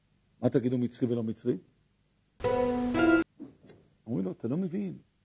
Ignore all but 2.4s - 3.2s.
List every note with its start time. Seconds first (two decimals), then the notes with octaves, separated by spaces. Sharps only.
2.44 B3
2.94 E4 F4 F5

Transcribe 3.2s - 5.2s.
אומרים לו, אתה לא מבין.